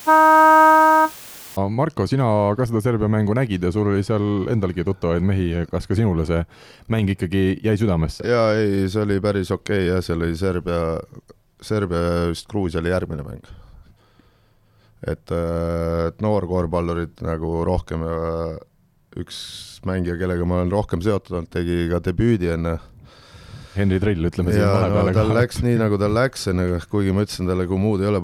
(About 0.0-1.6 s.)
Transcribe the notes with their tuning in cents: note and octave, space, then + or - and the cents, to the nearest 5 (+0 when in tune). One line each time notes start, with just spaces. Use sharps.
D#4 +20